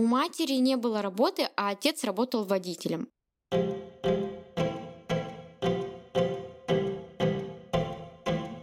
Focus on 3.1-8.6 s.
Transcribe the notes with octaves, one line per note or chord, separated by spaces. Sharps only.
C3 F3 G#3
C3 F3 G#3
E3 A3 C4 E4
E3 A3 C4 E4
C3 F3 B3 F4
C3 F3 B3 F4
C2 C3 E3 B3
C2 C3 E3 B3
A2 E3 A3 C4 F4
A2 E3 A3 C4 F4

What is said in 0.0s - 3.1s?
матери не было работы, а отец работал водителем.